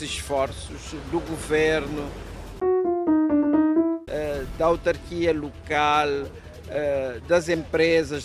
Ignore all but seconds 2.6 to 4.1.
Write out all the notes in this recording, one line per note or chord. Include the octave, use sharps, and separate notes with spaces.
F#4
F4
D#4
D4
D4
D#4
E4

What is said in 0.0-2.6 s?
esforços do governo,